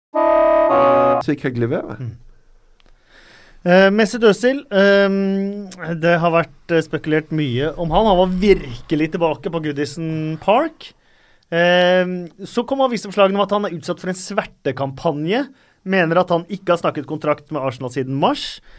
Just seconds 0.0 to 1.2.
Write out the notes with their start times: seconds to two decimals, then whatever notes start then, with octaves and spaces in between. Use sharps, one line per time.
0.15 D4 E4 D#5
0.69 B2 C#4 F4 F#4 C#5 D#6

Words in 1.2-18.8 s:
Se hva jeg leverer. Mm. Uh, Mesut Døsil, um, det har vært uh, spekulert mye om han. Han var virkelig tilbake på Goodison Park. Eh, så kom avisoppslagene om at han er utsatt for en svertekampanje. Mener at han ikke har snakket kontrakt med Arsenal siden mars.